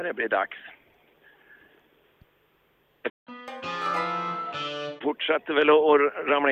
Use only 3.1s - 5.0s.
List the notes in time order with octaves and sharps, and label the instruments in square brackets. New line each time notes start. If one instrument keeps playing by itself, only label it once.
[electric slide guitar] B3
[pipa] C4
[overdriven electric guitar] F3 [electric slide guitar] C#4 G#4
[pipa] C4 D5 [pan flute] E6
[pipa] E3 B5 [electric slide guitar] A3 F5
[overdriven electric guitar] D3 [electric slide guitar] D5